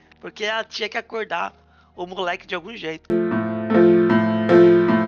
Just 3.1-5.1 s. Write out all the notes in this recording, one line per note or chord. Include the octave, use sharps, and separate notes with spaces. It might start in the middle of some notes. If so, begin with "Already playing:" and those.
Already playing: F3 A3
A2
F3 A3
A2
F3 A3
A2